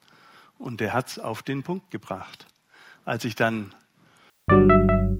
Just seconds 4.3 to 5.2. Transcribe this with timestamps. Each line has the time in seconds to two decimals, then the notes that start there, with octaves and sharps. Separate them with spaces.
4.48 G1 G2 F#3 D5
4.69 E5
4.89 E5